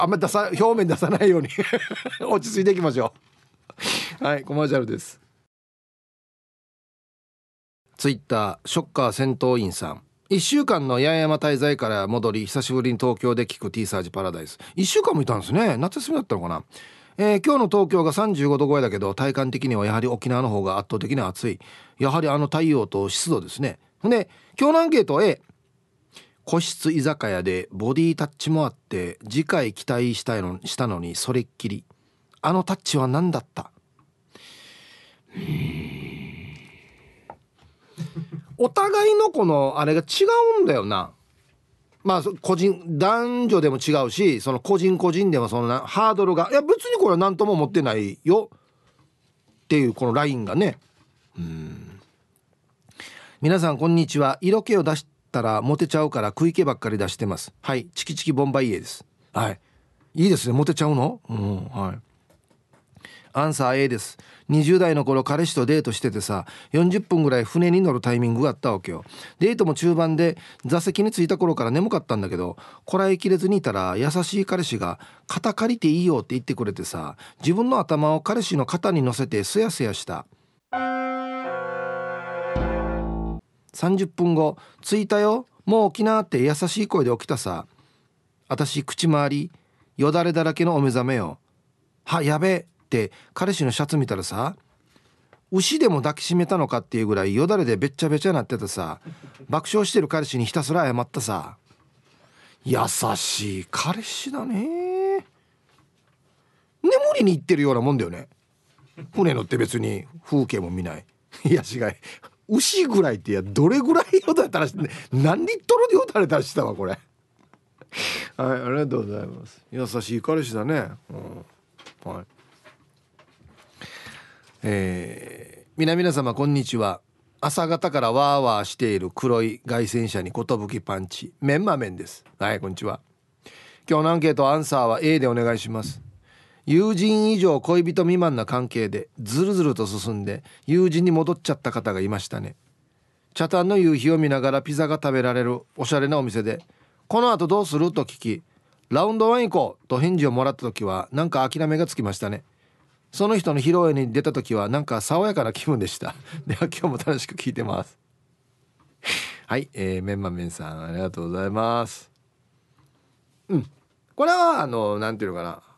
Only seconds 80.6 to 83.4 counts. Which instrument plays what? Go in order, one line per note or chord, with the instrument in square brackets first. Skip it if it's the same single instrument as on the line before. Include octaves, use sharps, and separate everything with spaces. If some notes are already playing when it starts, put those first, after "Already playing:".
[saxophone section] C4 [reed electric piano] F#5
[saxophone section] B2 F3
[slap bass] A1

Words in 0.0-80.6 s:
あんまり出さ表面出さないように。落ち着いていきましょう。はいコマーシャルです。ツイッターショッカー戦闘員さん。1週間の八重山滞在から戻り久しぶりに東京で聞く T サージパラダイス。1週間もいたんですね。夏休みだったのかな。えー、今日の東京が35度超えだけど体感的にはやはり沖縄の方が圧倒的に暑い。やはりあの太陽と湿度ですね。で今日のアンケート A 個室居酒屋でボディタッチもあって次回期待したいのしたのにそれっきり。あのタッチは何だった？お互いのこのあれが違うんだよな。まあ個人男女でも違うしその個人個人でもそのなハードルがいや別にこれは何とも思ってないよ。っていうこのラインがね。うん。皆さんこんにちは。色気を出したらモテちゃうから食い気ばっかり出してます。はい。チキチキボンバイエです。はい。いいですね。モテちゃうの？うん。はい。アンサー A です。20代の頃彼氏とデートしててさ40分ぐらい船に乗るタイミングがあったわけよ。デートも中盤で座席に着いた頃から眠かったんだけどこらえきれずにいたら優しい彼氏が「肩借りていいよ」って言ってくれてさ自分の頭を彼氏の肩に乗せてすやすやした。